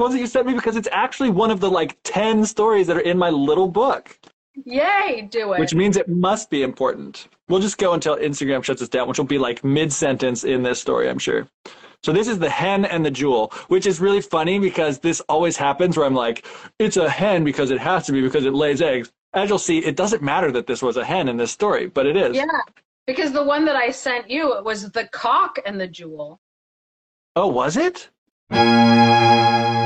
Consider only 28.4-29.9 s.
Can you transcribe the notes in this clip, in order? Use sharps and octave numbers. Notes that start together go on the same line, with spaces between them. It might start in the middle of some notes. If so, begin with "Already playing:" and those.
A#2 G#5